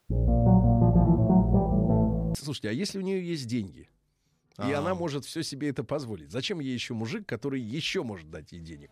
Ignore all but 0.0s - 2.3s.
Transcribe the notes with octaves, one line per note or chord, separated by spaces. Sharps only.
A#1
A#2
A#1 F#3
A#2
A#1 F3
A2 F3
E3
A2
F#3
A#1
A1 G3
A2
A1 A3
A1